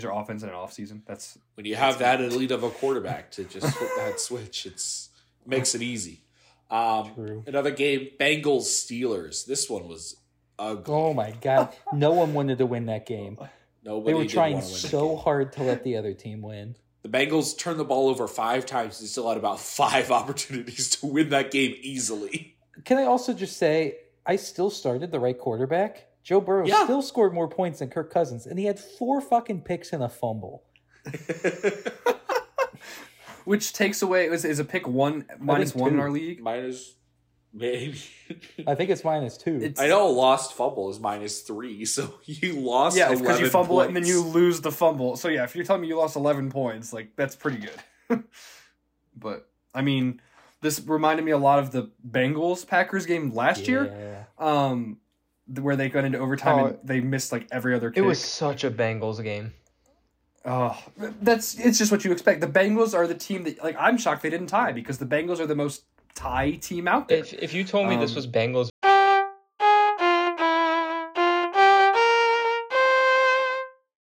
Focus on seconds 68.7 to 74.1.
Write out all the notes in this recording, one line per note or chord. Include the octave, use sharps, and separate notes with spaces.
G4
G#4
F4
E4
F4
G4
A#4
C5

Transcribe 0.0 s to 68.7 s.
their offense in an offseason, that's When you have that elite of a quarterback to just flip that switch, it's makes it easy. Um, True. another game, Bengals Steelers. This one was ugly. Oh my god, no one wanted to win that game. Nobody They were trying wanna win that so hard to let the other team win. The Bengals turned the ball over five times and still had about five opportunities to win that game easily. Can I also just say, I still started the right quarterback. Joe Burrow Yeah. still scored more points than Kirk Cousins, and he had four fucking picks and a fumble. which takes away is, is a pick one minus one in our league. Minus maybe. I think it's minus two. It's, I know a lost fumble is minus three, so you lost. yeah, because you 11 fumble it and then you lose the fumble. So yeah, if you're telling me you lost eleven points, like that's pretty good. but I mean, this reminded me a lot of the Bengals Packers game last year. Um where they got into overtime Oh, and they missed like every other kick. It was such a Bengals game. oh, that's it's just what you expect. The Bengals are the team that like I'm shocked they didn't tie because the Bengals are the most tie team out there. If if you told me this Um, was Bengals